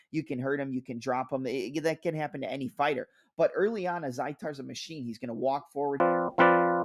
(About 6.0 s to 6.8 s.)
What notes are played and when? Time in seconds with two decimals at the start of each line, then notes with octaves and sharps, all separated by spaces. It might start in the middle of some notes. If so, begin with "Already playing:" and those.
Already playing: F3 C4 F4 B4 D5
6.38 F3 C4 F4 B4 D5